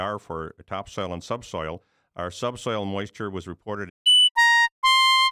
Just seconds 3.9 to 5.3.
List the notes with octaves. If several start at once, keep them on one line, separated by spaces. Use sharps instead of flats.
F#7
A#5
C6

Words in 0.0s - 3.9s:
are for topsoil and subsoil, our subsoil moisture was reported